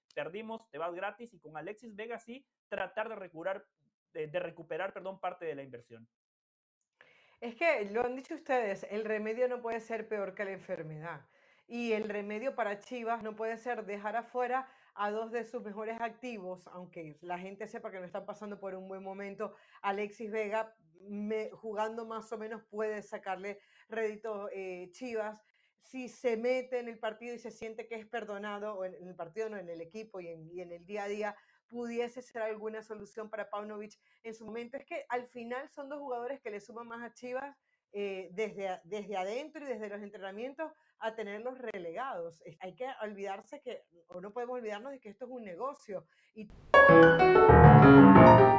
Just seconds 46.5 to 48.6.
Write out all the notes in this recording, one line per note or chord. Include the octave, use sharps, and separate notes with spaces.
C#5
E3
F#6
F#4
A4
D#1
D2
C#3
G2
A#1
A#5
G4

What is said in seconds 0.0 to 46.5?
Perdimos, te vas gratis y con Alexis Vega sí tratar de recuperar, de, de recuperar, perdón, parte de la inversión. Es que lo han dicho ustedes, el remedio no puede ser peor que la enfermedad. Y el remedio para Chivas no puede ser dejar afuera a dos de sus mejores activos, aunque la gente sepa que no están pasando por un buen momento. Alexis Vega, jugando más o menos, puede sacarle rédito eh, Chivas. Si se mete en el partido y se siente que es perdonado, o en, el partido, no en el equipo y en, y en el día a día, pudiese ser alguna solución para Paunovic en su momento. Es que al final son dos jugadores que le suman más a Chivas eh, desde, desde adentro y desde los entrenamientos a tenerlos relegados. Hay que olvidarse que, o no podemos olvidarnos de que esto es un negocio y